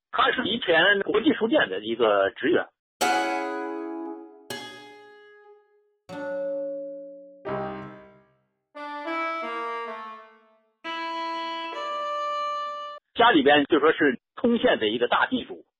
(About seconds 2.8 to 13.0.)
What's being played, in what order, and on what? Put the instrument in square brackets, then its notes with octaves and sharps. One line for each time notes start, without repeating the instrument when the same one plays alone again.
[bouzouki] C#4 E4 G#4 F#5
G#4
[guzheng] F#3 D4
[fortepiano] C2 D#4 G4
[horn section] D4
E4
A#3
A3
[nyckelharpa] E4
D5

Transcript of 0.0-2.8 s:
他是以前国际书店的一个职员，